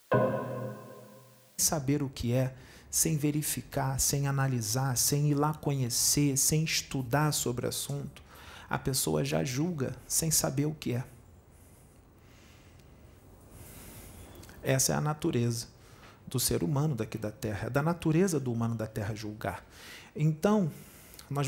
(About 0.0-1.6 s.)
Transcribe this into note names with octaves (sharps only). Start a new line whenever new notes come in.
B2 G#3 B4 C5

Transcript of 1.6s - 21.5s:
saber o que é, sem verificar, sem analisar, sem ir lá conhecer, sem estudar sobre o assunto, a pessoa já julga sem saber o que é. Essa é a natureza do ser humano daqui da Terra, é da natureza do humano da Terra julgar. Então, nós